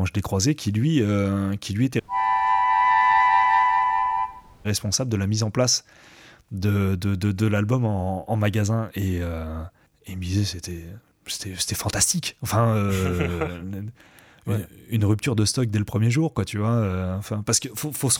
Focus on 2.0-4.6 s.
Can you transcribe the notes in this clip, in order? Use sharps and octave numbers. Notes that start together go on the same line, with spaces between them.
G5 A5 B5